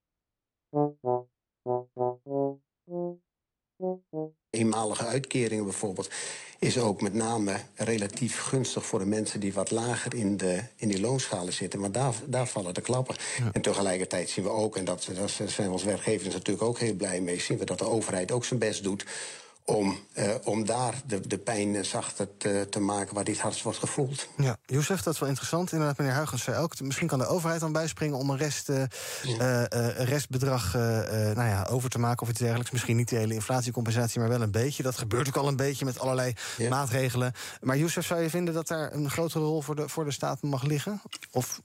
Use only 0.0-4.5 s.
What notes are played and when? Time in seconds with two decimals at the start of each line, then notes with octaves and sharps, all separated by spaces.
0.74 D3
1.06 B2
1.67 B2
1.98 B2
2.29 C#3
2.90 F3
3.82 F#3
4.13 D#3